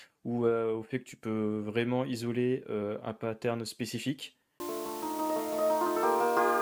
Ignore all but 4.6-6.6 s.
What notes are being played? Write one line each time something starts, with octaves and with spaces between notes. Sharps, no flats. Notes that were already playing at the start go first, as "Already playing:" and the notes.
Already playing: D4 F4
A3
A3
D#4
D#4
D#5
A3 F5
A3
D#5
D#4
F4
D#4
A4
A#3 G4
A#3
F4 G4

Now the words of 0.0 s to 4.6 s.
ou au fait que tu peux vraiment isoler un pattern spécifique.